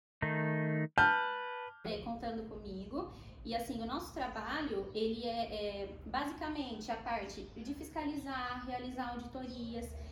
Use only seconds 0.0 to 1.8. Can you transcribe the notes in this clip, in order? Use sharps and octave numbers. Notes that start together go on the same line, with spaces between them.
D#3 A3 D#4
B4 A5 F6 G6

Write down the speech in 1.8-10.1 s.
é, contando comigo. E assim, o nosso trabalho, ele é, é, basicamente a parte de fiscalizar, realizar auditorias.